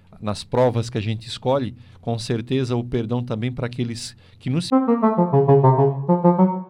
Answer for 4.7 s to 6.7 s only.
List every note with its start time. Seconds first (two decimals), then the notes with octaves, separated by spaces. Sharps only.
4.72 C4
4.88 A#3
5.03 A3
5.18 F3
5.33 C#3
5.48 C#3
5.63 C3
5.78 C#3
6.08 F3
6.24 F3
6.39 F#3